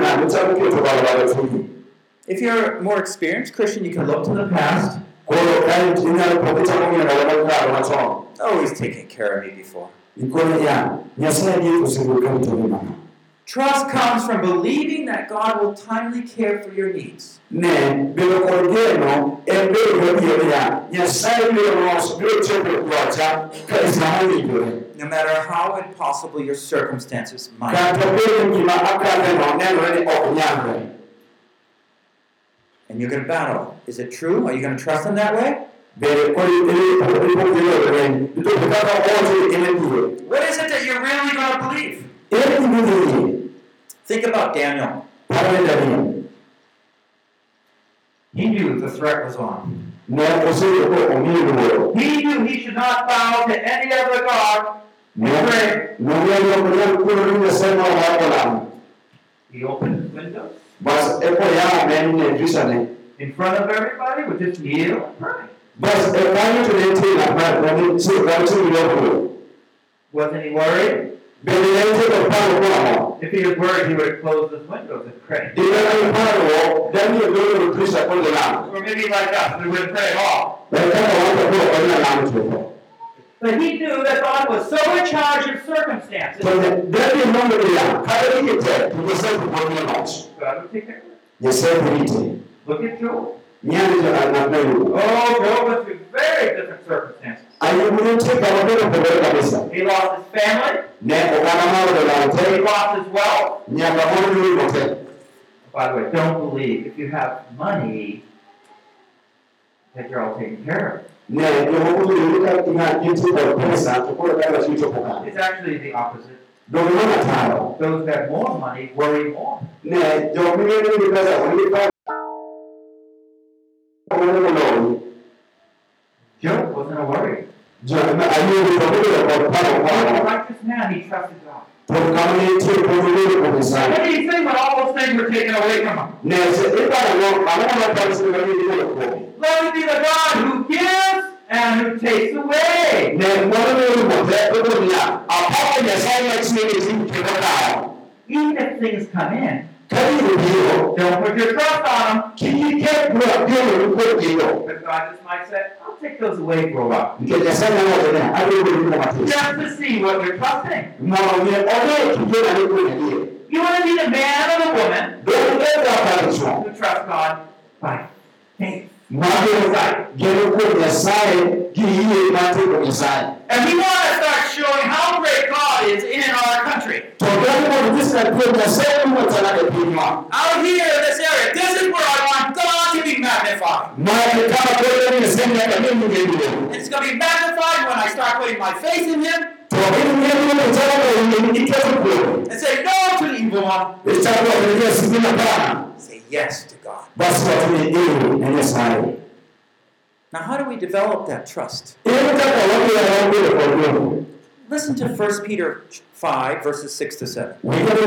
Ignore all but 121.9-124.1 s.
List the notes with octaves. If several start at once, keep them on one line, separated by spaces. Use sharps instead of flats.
D#4 A4 F5 F#5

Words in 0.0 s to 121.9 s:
nang'o chako keto balabala chunyi If you're a more experienced Christian, you can look to the past. koro kae inyalo pok ichako ng'iyo ndalo mokalo machon Oh, he's taken care of me before. Ikono ya nyasaye adier osebedo ka rito gi mano Trust comes from believing that God will timely care for your needs. ne bedo kod geno en bedo gadier niya nyasaye biro loso biro chopo dwacha ka sama owinjore No matter how impossible your circumstances might be. kata bedo gima akadheno nenore ni ok nyalre And you're going to battle. Is it true? Are you going to trust him that way? Bende kod ipogiroreny itopo kaka owacho en adier What is it that you're really going to believe? Think about Daniel. e Daniel He knew the threat was on. ne oseyudo ko omiyo luoro He knew he should not bow to any other God. ne nong'eyo ni ok onyal kuoro ni nyasaye moro mar olamo He opened his windows bas ekoyamo men ne dirisane in front of everybody, would just kneel and pray. Bas e kanyo to ne nitie ng'at ma- ma ni- chi- ma Wasn't he worried? bende ne nitie kod paro moro If he was worried, he would have closed his windows and prayed. Iyana ni paro Daniel dolo dirisa kwenda lamo Or maybe like us, we wouldn't pray at all. na kama watu kwa kwa lamo chuko But he knew that God was so in charge of circumstances, Kwenye Daniel mambo ya kada ni te tungesema kwa kwa nochi God would take care of it. Yesema nite Look at Job. Nyani za anapewa Oh, Job went through very different circumstances. ayubulete kama bado kwa kabisa He lost his family, ne okana maro de la he lost his wealth. nyaka mono ni hotel By the way, don't believe if you have money that you're all taken care of. ne yo moko ni ka ina jinsi kwa pesa to kwa kama chicho kwa It's actually the opposite. do mwana taro Those that have more money worry more.